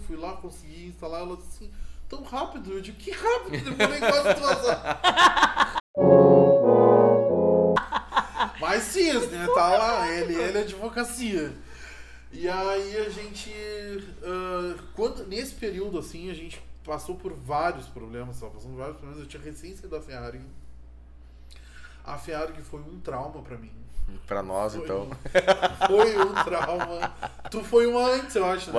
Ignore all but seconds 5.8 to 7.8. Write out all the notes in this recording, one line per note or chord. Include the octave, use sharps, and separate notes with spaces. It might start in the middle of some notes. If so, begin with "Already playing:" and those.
F2 C#3 F#3 C#5
A#2 G#3 B3 B4
C#5
F2 F3 G#3 B3 B4